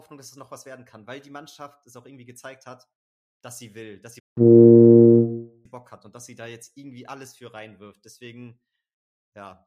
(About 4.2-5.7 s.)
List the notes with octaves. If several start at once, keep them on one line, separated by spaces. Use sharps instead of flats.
A#2